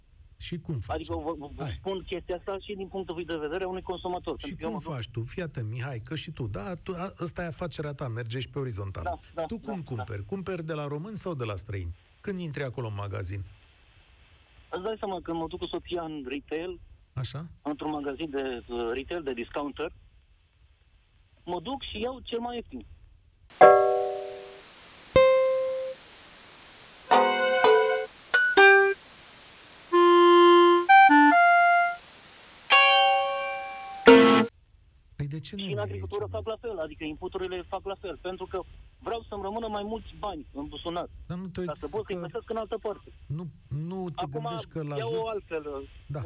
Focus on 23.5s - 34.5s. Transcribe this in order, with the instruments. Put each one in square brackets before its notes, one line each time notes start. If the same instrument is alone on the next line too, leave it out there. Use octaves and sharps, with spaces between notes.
[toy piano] G4 B4 D5 D#5 F#5
[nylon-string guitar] C5
[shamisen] G#3 B3 F#4 [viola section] C5 F#5 [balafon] A#5 C#6
[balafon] A4 [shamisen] B4
[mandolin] F#6
G4
[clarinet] F4
G5
D4
F5
[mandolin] C#5 [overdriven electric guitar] G5
[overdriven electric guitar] A#2 A3 [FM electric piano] C4 [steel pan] A#4 [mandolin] F6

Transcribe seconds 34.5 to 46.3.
Păi de ce nu și în agricultură fac la fel, adică inputurile fac la fel, pentru că vreau să-mi rămână mai mulți bani în buzunar. Dar nu te ca să pot să-i găsesc în altă parte. Nu, nu te Acum, gândești că la iau ajuți... o altfel, da.